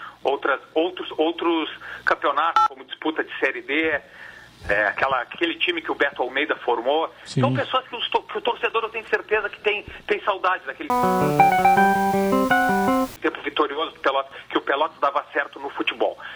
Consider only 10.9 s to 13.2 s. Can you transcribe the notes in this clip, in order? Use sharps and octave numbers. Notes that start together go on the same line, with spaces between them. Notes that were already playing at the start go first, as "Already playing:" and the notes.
Already playing: B3
F#3
D3
F#3 G5
F#5
F#3
G5
G3 G5
G3
G3
C4
C4 F#5
G3
C4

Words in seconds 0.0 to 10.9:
outras, outros, outros campeonatos, como disputa de Série D, é, aquela, aquele time que o Beto Almeida formou. Sim. São pessoas que, os, que, o torcedor eu tenho certeza que tem, tem saudade daquele